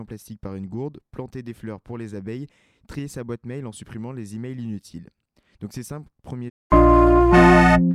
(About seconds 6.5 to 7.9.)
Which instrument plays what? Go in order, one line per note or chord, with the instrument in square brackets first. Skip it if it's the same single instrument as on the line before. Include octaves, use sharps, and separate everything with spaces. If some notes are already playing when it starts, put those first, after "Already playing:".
[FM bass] A#1 [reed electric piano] D4 D#5 C6 [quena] F4
[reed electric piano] F3 C4 [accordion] D#5 F#5 A5